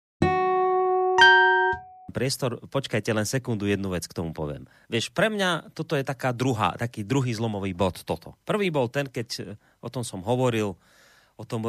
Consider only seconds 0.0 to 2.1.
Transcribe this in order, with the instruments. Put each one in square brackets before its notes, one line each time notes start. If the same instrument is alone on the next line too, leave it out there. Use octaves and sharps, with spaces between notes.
[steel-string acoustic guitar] F#4
[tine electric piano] A#5 G6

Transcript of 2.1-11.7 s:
priestor. Počkajte len sekundu, jednu vec k tomu poviem. Vieš, pre mňa toto je taká druhá, taký druhý zlomový bod, toto. Prvý bol ten, keď e, o tom som hovoril, o tom